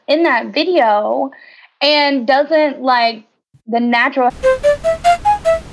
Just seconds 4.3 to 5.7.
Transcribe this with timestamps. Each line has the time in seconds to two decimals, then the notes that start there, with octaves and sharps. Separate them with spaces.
4.44 C5
4.64 D5
4.84 E5
5.05 F5
5.25 G#5
5.45 E5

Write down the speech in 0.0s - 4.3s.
in that video and doesn't like the natural